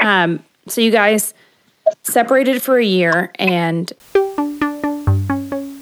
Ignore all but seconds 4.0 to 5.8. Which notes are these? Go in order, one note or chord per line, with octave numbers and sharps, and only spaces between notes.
G4
D4
D4
D4
G2
C#4
C#4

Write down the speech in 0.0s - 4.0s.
um, so you guys separated for a year and